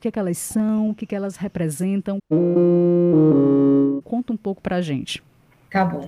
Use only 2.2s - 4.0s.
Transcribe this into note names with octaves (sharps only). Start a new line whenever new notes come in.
D#3
F3
F3
D#3
C#3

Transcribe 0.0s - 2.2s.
O que, é que elas são? O que, que elas representam?